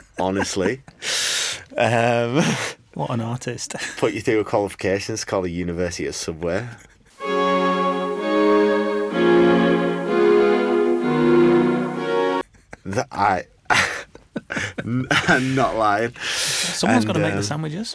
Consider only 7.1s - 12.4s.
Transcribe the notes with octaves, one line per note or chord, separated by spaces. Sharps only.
F#3 C#4 G#4 C#5
G#3 D#4 G#4 C#5
F3 A#3 C#4 F4 G#4
G#3 B3 F4 G#4
D#3 F#3 B3 F4
C#4 F#4 A#4